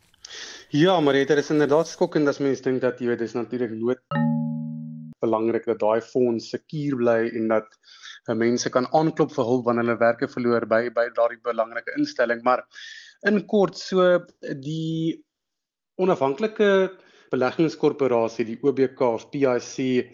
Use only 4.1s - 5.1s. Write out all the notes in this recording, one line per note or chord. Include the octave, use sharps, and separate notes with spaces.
D#3 A#3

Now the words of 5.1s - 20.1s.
belangrik dat daai fonds sekuur bly en dat uh, mense kan aanklop vir hulp wanneer hulle werke verloor by by daardie belangrike instelling, maar in kort so die onafhanklike beleggingskorporasie, die OBK of PIC